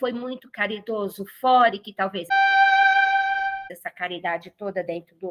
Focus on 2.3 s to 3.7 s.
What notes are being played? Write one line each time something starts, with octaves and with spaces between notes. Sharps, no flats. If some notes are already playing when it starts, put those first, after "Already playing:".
Already playing: G5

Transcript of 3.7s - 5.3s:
essa caridade toda dentro do